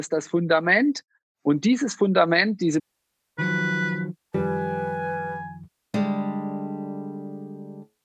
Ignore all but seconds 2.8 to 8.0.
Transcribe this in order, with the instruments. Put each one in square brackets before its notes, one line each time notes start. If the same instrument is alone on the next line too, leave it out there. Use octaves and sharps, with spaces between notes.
[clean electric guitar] D#3 F3 F#3 [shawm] B4
[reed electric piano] F#2 D#3 F3 [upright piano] G3 [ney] B4 [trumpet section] G#5
[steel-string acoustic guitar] D3 G3 G#3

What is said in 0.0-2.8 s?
ist das Fundament. Und dieses Fundament, diese